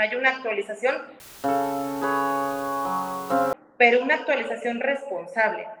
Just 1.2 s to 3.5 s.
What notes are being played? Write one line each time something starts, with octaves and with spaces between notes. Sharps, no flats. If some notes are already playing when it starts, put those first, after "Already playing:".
C#3 A4
G#4 B4 C#5
F#3
C#3 C4 G4 F5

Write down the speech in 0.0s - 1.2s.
haya una actualización,